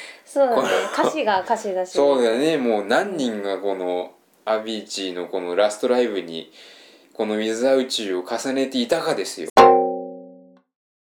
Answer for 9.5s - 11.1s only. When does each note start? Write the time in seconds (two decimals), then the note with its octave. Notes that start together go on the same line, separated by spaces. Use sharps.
9.57 F#3 C4 A#4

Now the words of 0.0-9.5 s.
そうだね。歌詞が歌詞だし。そうだよね。もう何人がこのアビーチのこのラストライブにこの「水宇宙」を重ねていたかですよ。